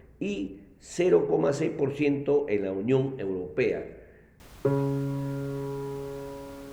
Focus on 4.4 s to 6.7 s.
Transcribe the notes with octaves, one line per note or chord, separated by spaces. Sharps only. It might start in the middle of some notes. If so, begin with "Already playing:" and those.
C#3